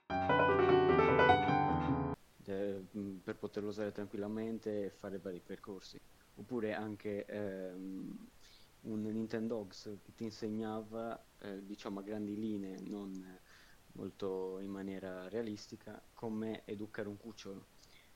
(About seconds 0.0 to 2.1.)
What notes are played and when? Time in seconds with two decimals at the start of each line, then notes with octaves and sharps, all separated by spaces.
0.10 F#2 G5
0.29 D3 B4
0.39 B4
0.49 F#2 G4
0.59 F#4
0.69 D3 F#4
0.89 E2 G4
0.98 A4
1.08 C#3 B4
1.19 B4
1.28 G2 F#5
1.48 D3 G5
1.68 E2
1.88 C#3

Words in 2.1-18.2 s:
mm, per poterlo usare tranquillamente e fare vari percorsi. Oppure anche ehm, un Nintendogs che ti insegnava, eh, diciamo a grandi linee, non eh, molto in maniera realistica, come educare un cucciolo.